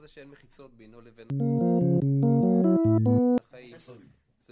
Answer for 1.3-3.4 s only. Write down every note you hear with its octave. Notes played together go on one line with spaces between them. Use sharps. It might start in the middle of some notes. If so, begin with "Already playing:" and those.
Already playing: C#3
A#3
F3
C#3
C#3
A#3
F#3
E4
A2
B3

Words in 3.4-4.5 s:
החיים, זה